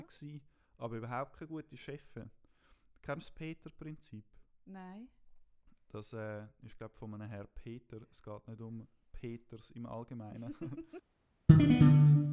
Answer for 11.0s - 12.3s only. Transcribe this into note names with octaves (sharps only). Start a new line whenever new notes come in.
D#3
D4
B3
D3